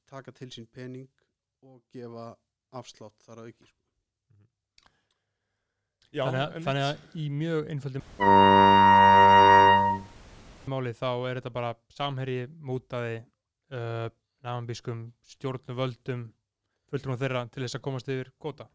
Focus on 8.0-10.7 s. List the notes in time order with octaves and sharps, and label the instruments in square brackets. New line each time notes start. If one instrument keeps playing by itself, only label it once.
[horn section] G2 A#5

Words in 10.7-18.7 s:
máli þá er þetta bara samherji mútaði uh, náambískum stjórnvöldum fulltrúum þeirra til þess að komast yfir kóta